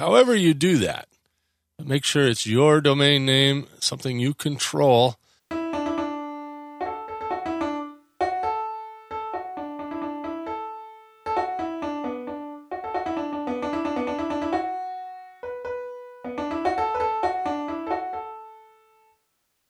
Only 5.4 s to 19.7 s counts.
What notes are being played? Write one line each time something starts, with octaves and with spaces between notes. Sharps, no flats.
E4
D4
E4
D4
F#4
A4
A4
A4
F#4
E4
D4
F#4
A4
A4
F#4
D4
D4
E4
D4
E4
A4
A4
F#4
E4
D4
B3
D4
F#4
A4
F#4
E4
D4
D4
B3
D4
E4
D4
B3
D4
E4
D4
E4
F#4
B4
B4
B3
D4
E4
F#4
A4
B4
A4
F#4
D4
E4
A4
F#4
A4